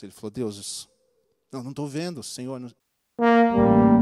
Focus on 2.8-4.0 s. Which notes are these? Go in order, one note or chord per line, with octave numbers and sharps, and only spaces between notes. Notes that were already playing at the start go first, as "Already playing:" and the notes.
A#3
A1 G3 A#3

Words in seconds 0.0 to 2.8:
Ele falou: Deus, não, não estou vendo, Senhor.